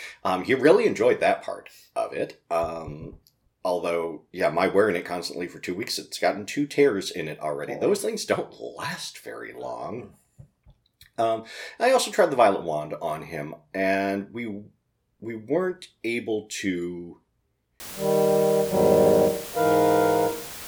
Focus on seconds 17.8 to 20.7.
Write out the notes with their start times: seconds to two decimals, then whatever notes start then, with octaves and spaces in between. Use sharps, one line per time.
17.95 D#3 G3
18.67 E2 G#2 D#3 F#3 G3
19.55 G#2 E3 D#4 A#4 B4 F5